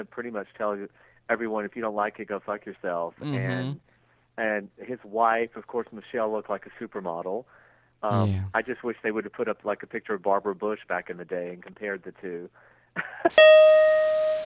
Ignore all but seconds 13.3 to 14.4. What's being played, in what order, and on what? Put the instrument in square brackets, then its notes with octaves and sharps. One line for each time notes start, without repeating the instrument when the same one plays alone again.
[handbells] D#5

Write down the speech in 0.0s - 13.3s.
of pretty much tell everyone if you don't like it, go fuck yourself. Mhm. And and his wife, of course, Michelle looked like a supermodel. Um, Yeah. I just wish they would have put up like a picture of Barbara Bush back in the day and compared the two,